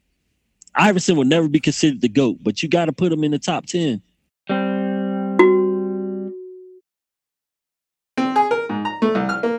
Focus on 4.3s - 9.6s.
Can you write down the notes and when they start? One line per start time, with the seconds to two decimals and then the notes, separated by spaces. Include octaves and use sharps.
4.50 G3 C4
5.39 F#4
8.17 C4
8.36 G#4
8.51 A#4
8.69 G#2
8.85 A#5
9.02 A3
9.15 C2
9.29 F6
9.43 A#3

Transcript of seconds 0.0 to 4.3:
Iverson will never be considered the GOAT, but you got to put him in the top 10.